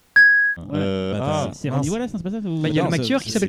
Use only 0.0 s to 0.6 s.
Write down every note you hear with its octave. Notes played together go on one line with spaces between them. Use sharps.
G#6